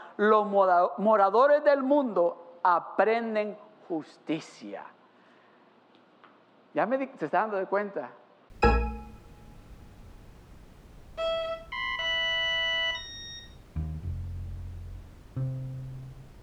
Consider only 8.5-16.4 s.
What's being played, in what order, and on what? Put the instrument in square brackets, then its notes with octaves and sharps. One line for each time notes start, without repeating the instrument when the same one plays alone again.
[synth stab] A#1 A3 A#4 G#5 E6 D#7
[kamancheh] E5
[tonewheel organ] B5 C6
E5 B5 F#6
A#6
[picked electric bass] D#2
F1
C3